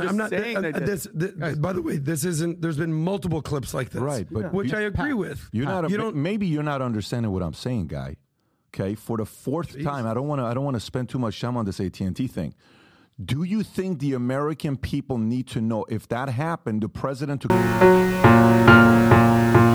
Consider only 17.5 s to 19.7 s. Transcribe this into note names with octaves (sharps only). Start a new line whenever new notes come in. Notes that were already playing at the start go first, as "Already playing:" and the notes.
Already playing: A#2 F#3
F#3
A#2
A#2 F6
A#2
A#2